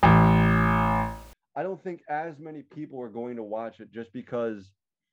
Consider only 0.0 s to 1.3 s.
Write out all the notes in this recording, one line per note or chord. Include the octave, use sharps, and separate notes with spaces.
A1